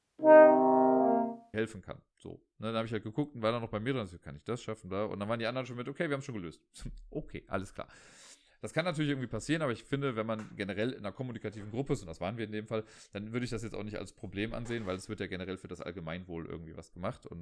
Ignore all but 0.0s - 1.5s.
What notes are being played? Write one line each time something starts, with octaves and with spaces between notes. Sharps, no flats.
C3 D#3 D#4
A#3